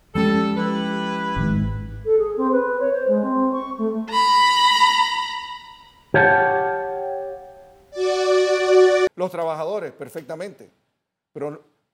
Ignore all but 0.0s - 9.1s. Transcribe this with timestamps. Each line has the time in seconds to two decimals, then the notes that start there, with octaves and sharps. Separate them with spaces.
0.15 F3 G3 G#3 C#4 A4
0.57 E4 G4 B4
1.37 G#1 G#2
2.05 A4
2.19 G#4
2.37 C4
2.52 B4
2.80 C#5
2.93 C5
3.08 G#3
3.22 C4
3.52 C#6
3.78 A3
4.11 A#5 B5
6.14 G4 C#5 F5 F#5 A5
7.91 F#4 D5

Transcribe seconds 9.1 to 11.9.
Los trabajadores, perfectamente, pero